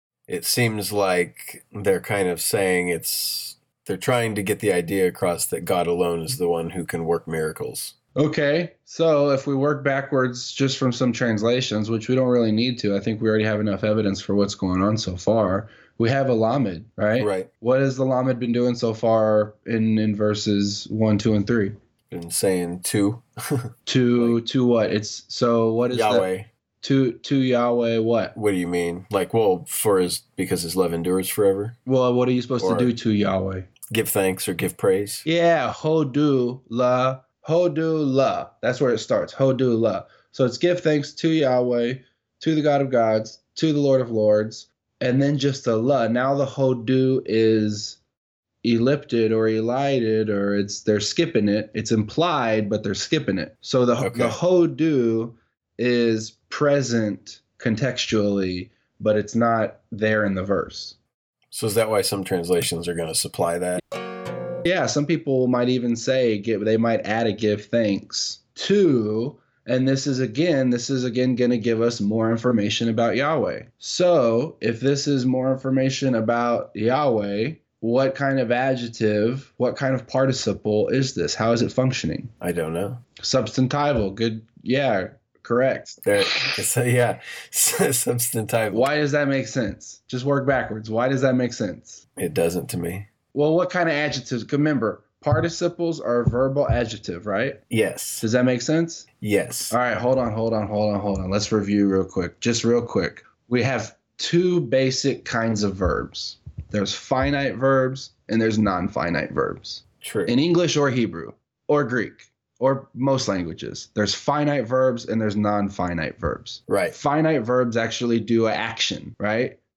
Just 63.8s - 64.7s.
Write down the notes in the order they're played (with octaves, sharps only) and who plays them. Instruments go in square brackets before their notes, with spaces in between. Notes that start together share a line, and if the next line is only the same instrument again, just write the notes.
[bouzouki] F#3 A#3 C#5
[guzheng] B2 F3